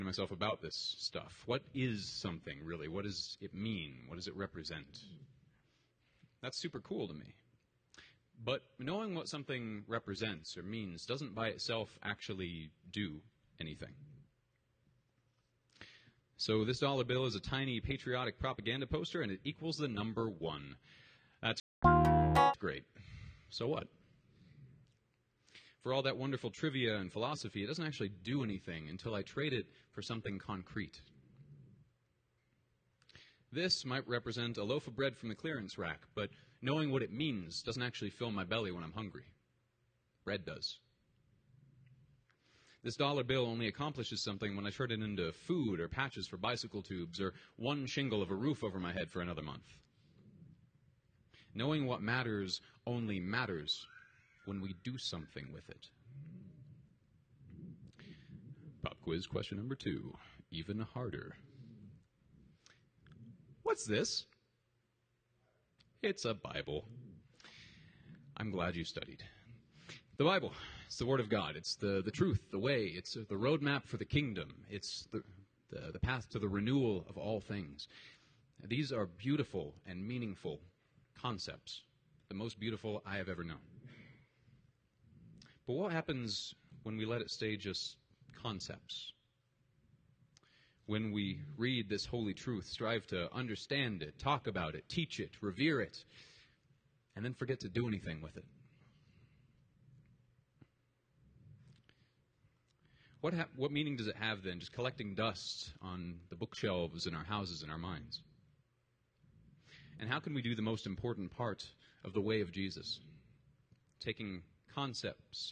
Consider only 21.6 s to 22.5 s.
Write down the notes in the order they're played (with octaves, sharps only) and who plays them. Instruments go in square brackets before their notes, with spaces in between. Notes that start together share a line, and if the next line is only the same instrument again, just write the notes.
[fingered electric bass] D#2 [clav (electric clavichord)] F4
[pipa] C#3
B3 C#4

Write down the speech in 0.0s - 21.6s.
myself about this stuff. What is something, really? What does it mean? What does it represent? That's super cool to me. But knowing what something represents or means doesn't by itself actually do anything. So this dollar bill is a tiny patriotic propaganda poster and it equals the number one. That's